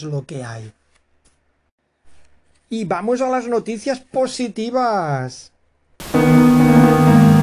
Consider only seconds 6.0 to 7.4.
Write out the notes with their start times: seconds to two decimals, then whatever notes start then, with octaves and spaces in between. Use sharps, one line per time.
6.14 D#3 B3
6.37 D#3
6.60 D#3 B3
6.68 A#3
6.76 B3
6.83 D#3
7.07 G#2 A#3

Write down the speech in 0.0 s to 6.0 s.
lo que hay. Y vamos a las noticias positivas.